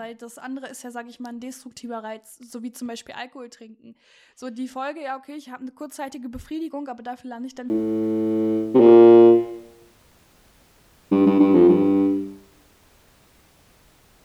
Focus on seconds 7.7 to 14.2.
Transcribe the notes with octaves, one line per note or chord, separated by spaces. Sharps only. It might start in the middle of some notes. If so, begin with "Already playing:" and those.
Already playing: A2
C3
A#2
G2
G2
G2
F2
G2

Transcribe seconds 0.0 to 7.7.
weil das andere ist ja, sage ich mal, ein destruktiver Reiz, so wie zum Beispiel Alkohol trinken. So die Folge, ja, okay, ich habe eine kurzzeitige Befriedigung, aber dafür lande ich dann